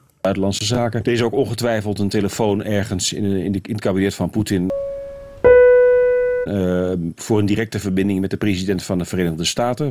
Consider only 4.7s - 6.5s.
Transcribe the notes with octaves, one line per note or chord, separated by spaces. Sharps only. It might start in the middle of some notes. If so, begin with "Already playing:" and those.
Already playing: C#5
B4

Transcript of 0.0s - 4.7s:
Buitenlandse Zaken. Er is ook ongetwijfeld een telefoon ergens in, in, de, in het kabinet van Poetin